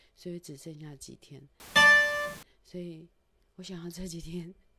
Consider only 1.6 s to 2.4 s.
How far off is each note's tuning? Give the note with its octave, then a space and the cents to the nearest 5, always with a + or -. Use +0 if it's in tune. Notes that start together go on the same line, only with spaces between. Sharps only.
D5 +0 A5 +0 C6 +15